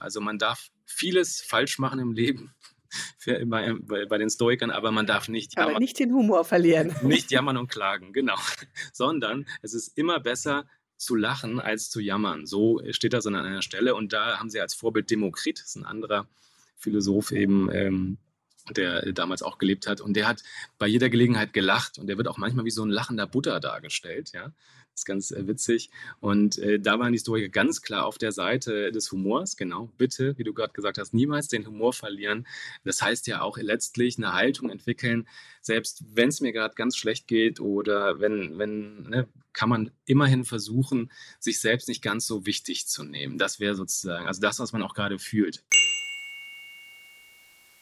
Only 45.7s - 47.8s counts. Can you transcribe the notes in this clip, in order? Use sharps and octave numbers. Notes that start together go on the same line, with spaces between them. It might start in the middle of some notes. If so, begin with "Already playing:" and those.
C#7 F7